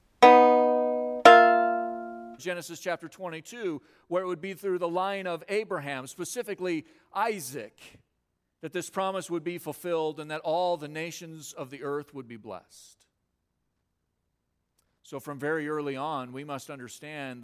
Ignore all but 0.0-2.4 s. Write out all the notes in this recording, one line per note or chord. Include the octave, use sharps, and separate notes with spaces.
B3 D#4
A#3 F4 E5 F5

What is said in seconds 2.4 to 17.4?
Genesis chapter 22, where it would be through the line of Abraham, specifically Isaac, that this promise would be fulfilled and that all the nations of the earth would be blessed. So, from very early on, we must understand